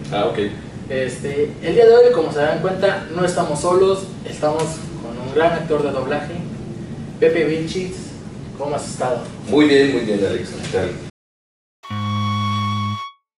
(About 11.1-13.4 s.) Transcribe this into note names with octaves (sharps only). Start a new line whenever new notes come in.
G#2 C#6